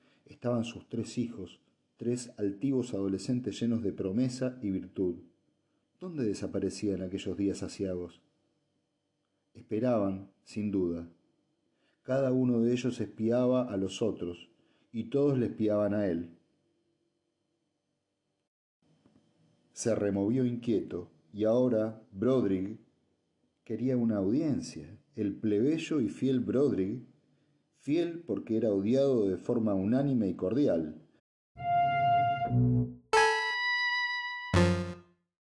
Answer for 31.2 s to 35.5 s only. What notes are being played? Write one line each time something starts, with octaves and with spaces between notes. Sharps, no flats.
F5
B1
A4 G#5 B5
F#2 F3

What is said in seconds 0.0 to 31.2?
Estaban sus tres hijos, tres altivos adolescentes llenos de promesa y virtud ¿Dónde desaparecían aquellos días asiagos? Esperaban, sin duda. Cada uno de ellos espiaba a los otros, y todos le espiaban a él. Se removió inquieto, y ahora Brodrick quería una audiencia. El plebeyo y fiel Brodrick, fiel porque era odiado de forma unánime y cordial,